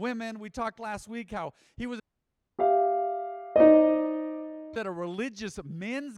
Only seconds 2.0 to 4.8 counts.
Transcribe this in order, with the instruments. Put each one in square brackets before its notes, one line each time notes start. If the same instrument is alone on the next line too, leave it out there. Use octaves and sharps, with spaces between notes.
[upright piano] G4 E5 F5
[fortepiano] D#4 D#5 [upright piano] C5 D5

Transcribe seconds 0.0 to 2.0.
women. We talked last week how he was